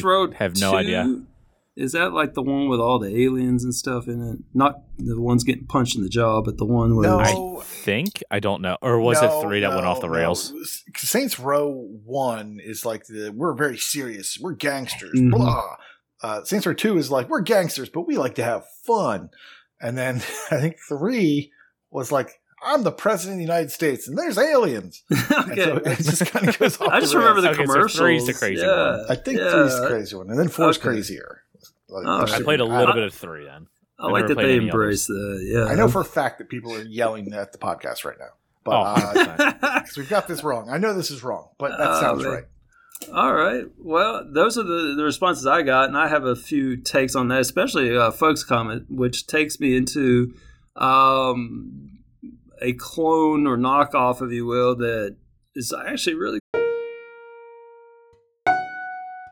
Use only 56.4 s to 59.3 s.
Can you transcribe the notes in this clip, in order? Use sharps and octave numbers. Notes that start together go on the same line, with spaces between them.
A#4
F#5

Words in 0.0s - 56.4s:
I Row have no 2 idea. Is that like the one with all the aliens and stuff in it? Not the ones getting punched in the jaw, but the one where No. I think I don't know, or was No, it three that went off the no. rails? Saints Row One is like the we're very serious, we're gangsters, Mhm. blah. Uh, Saints Row Two is like we're gangsters, but we like to have fun. And then I think three was like I'm the president of the United States, and there's aliens. And okay. so it just kind of goes off. I just the remember the rails. Okay, so commercials. three's the crazy yeah. one. I think yeah. three's the crazy one, and then four's Okay. crazier. Like, Oh, there's I played a little I- bit of three then. I I've like that they embrace the yeah. I know for a fact that people are yelling at the podcast right now, but Oh, uh, 'cause we've got this wrong. I know this is wrong, but that Oh, sounds man. right. All right. Well, those are the, the responses I got, and I have a few takes on that, especially uh, folks' comment, which takes me into um, a clone or knockoff, if you will, that is actually a really